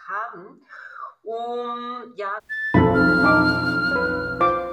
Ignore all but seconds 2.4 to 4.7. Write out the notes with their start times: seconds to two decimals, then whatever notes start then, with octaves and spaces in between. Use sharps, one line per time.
2.50 A6
2.74 B1 F2 A4 B5
2.94 F6
3.23 D4 D#4 D6
3.91 B4 C#5
4.40 F4 C5 D6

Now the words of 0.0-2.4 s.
haben, um, ja,